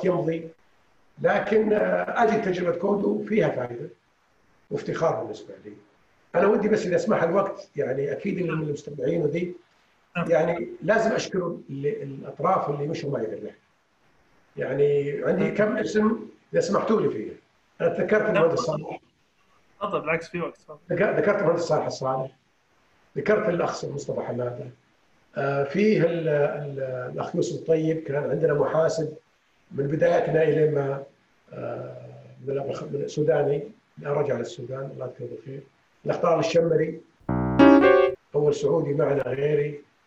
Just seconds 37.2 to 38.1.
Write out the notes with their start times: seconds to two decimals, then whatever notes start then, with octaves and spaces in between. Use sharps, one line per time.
37.29 B1
37.59 C#4 D#4 E4 G4 C#5
37.81 F#4 G4 C5 C#5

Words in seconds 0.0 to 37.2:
يمضي؟ لكن أجي تجربة كودو فيها فائدة وافتخار بالنسبة لي. أنا ودي بس إذا اسمح الوقت يعني أكيد من المستمعين وذي يعني لازم أشكر الأطراف اللي مشوا معي بالرحله يعني عندي كم اسم إذا سمحتوا لي فيه أنا تذكرت المهندس صالح. تفضل بالعكس في وقت. ذكرت المهندس صالح الصالح. ذكرت الأخ مصطفى حمادة. آه، فيه الاخ يوسف الطيب كان عندنا محاسب من بدايتنا إلى ما آه، من سوداني رجع للسودان الله يذكره بالخير. الأخطار الشمري